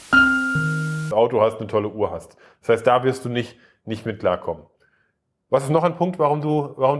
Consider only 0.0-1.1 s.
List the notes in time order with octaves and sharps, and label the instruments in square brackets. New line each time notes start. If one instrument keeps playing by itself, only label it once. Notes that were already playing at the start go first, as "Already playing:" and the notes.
[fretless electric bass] C4 [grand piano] F6
[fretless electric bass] D#3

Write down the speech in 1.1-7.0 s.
Auto hast, eine tolle Uhr hast. Das heißt, da wirst du nicht, nicht mit klarkommen. Was ist noch ein Punkt, warum du, warum